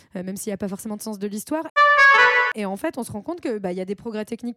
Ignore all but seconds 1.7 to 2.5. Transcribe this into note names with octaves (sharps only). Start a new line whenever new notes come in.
D5
C#5
A4
B4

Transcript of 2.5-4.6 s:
Et en fait, on se rend compte que, bah, il y a des progrès techniques